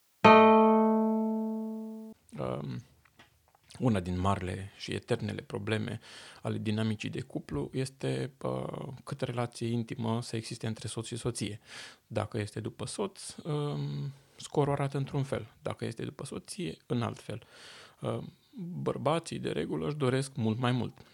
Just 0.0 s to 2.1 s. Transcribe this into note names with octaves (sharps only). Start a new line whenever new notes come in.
A3 D#5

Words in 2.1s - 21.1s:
Uh, una din marile și eternele probleme ale dinamicii de cuplu este uh, cât relație intimă să existe între soț și soție. Dacă este după soț, uh, scorul arată într-un fel. Dacă este după soție, în alt fel. Uh, bărbații, de regulă, își doresc mult mai mult